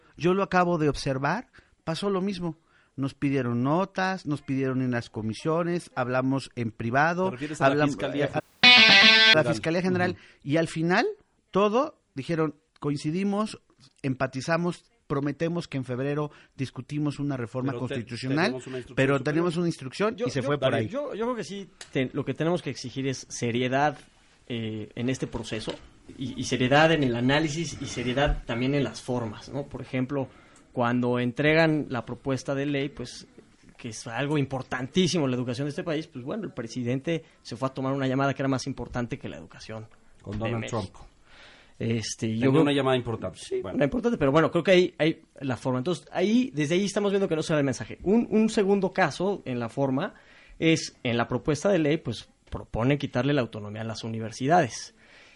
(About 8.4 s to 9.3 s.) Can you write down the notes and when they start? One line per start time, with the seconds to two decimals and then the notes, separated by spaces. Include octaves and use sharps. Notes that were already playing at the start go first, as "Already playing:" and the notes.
8.64 B3
8.77 A3
8.90 G3
9.03 A3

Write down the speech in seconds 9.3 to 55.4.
la Fiscalía General y al final todo dijeron coincidimos, empatizamos, prometemos que en febrero discutimos una reforma constitucional, pero tenemos una instrucción y se fue por ahí. Yo, creo que sí, lo que tenemos que exigir es seriedad eh, en este proceso y, seriedad en el análisis y seriedad también en las formas, ¿no? Por ejemplo, cuando entregan la propuesta de ley, pues que es algo importantísimo la educación de este país, pues bueno, el presidente se fue a tomar una llamada que era más importante que la educación. Con Donald Trump. Este, yo una llamada importante. Sí, una importante, pero bueno, creo que ahí hay la forma. Entonces, ahí, desde ahí estamos viendo que no se da el mensaje. Un, un segundo caso en la forma es, en la propuesta de ley, pues propone quitarle la autonomía a las universidades.